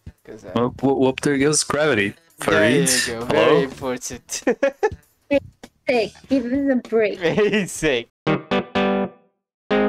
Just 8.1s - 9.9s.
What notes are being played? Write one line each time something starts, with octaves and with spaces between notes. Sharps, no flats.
D#3 G3
G3 B3
G3 B3
G#3 C4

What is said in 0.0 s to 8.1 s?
Because uh, Whoop, whoop, whoop, there goes gravity. there you Farid, go. Very hello? important. Sick. Give him a break. Very sick.